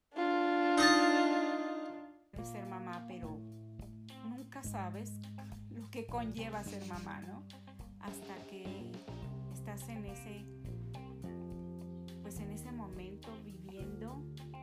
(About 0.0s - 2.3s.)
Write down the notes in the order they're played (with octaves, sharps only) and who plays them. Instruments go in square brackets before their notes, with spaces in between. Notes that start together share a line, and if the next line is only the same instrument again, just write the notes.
[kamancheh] D4 F4
[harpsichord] D#4 D#5 A5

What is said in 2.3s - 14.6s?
de ser mamá, pero nunca sabes lo que conlleva ser mamá, ¿no? Hasta que estás en ese pues en ese momento viviendo